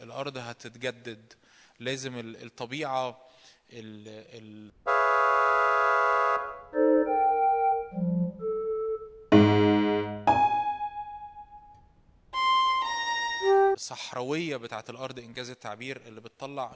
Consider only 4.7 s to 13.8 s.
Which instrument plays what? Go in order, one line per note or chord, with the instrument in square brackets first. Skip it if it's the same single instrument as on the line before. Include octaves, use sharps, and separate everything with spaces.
[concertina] G#4 B4 C#5 E5 F5
[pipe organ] D#4 A4 C5 D5
A#4 G5
F3 G3
A4
[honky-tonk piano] G#2
G#5
[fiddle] C6
A#5
[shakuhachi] G4